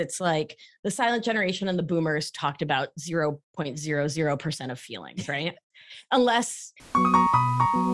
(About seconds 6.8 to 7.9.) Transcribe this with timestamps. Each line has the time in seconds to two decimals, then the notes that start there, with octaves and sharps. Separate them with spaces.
6.95 F#3 B3 C#6
7.05 D#6
7.14 A#5 C#6
7.33 B2 B5 D#6
7.60 A#5 C#6
7.73 F#3 B3